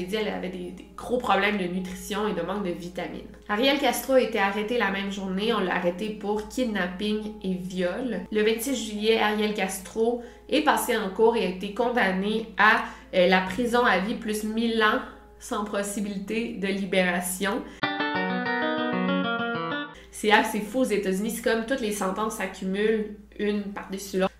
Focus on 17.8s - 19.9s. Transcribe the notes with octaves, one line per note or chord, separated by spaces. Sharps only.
D4 G4
D4 A4
F#3 A#4
B3
B3 A#4
D#4
B3
F#3
C#4
A#3
A#3
E3
D4